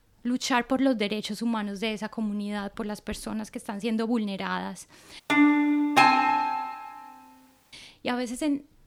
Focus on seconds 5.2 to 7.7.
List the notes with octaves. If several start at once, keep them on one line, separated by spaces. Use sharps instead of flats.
D4
C4 G#5 A5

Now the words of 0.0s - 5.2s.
luchar por los derechos humanos de esa comunidad, por las personas que están siendo vulneradas.